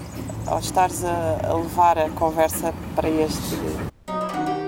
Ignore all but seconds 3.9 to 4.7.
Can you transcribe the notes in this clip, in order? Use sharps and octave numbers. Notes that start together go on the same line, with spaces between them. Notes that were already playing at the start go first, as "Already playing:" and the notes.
F#3 D#4
E4
G4
D#3 F#4
G4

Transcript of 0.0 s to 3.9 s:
ao estares a, levar a conversa para, este,